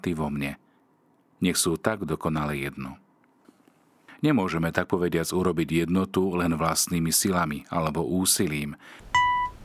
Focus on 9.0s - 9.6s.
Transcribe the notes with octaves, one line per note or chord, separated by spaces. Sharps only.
B5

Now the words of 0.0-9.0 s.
ty vo mne– nech sú tak dokonale jedno. Nemôžeme tak povediac urobiť jednotu len vlastnými silami alebo úsilím.